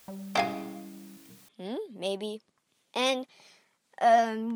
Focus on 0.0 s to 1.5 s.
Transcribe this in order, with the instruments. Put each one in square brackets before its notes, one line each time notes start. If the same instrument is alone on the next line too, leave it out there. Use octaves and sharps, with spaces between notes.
[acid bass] G3
[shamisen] C#3 E3 G#3 [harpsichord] G4 F5 G#5